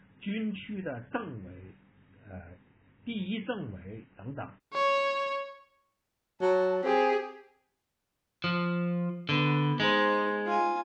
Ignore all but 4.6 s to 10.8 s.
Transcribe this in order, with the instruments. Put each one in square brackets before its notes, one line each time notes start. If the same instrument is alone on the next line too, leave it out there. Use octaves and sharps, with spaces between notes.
[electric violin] C#5
[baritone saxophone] F#3 [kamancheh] A5
[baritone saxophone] C4 [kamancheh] G4 G#4
[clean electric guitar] F3
[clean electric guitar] D3 [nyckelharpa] B3
[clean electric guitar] G#3 [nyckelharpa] D#4 C5
[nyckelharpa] F4 G#5